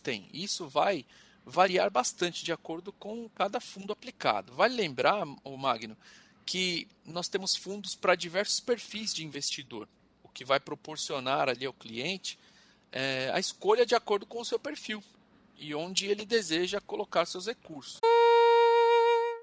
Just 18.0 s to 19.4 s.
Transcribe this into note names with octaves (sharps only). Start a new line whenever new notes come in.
A#4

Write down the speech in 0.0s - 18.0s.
têm. Isso vai variar bastante de acordo com cada fundo aplicado. Vale lembrar, o Magno, que nós temos fundos para diversos perfis de investidor, o que vai proporcionar ali ao cliente é, a escolha de acordo com o seu perfil e onde ele deseja colocar seus recursos.